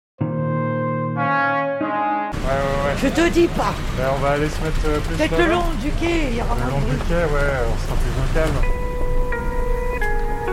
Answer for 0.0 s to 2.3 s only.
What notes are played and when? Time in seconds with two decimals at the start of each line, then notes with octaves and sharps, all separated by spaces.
0.21 A#2 D#3 C5
1.17 C#4 F5
1.81 G#3 D4 D#4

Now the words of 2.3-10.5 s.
ouais, ouais. Je te dis pas. Ben, on va aller se mettre euh, plus Peut-être le long du quai, il y aura Le long de du quai, ouais, on sera plus au calme.